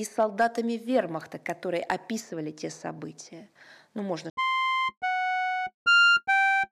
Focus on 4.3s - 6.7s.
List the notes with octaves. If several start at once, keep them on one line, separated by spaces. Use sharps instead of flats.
C6
F#5
F6
G5